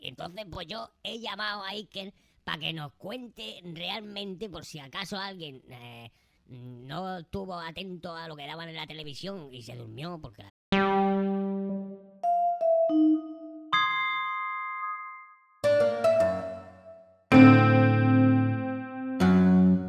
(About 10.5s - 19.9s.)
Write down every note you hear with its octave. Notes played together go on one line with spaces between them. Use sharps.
G3
F5
E5
D#4
C6 D#6 G#6 C7
D4
A#3
E5
F#2
A2 D3 C4
F#2 F#3